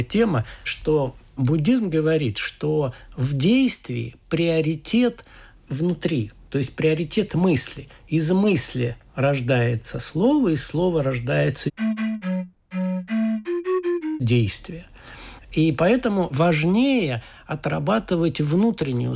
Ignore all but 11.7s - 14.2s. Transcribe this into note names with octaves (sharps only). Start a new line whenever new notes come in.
A3
A3
F#3
F#3
A3
F4
F#4
F4
D#4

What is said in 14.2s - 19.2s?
действие. И поэтому важнее отрабатывать внутреннюю